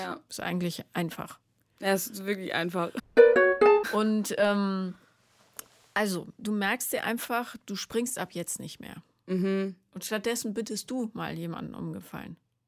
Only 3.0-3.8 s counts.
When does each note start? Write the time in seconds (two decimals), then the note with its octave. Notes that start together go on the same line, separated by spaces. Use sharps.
3.17 A#4 B4 D5
3.36 F#4 C#5
3.61 G#4 A5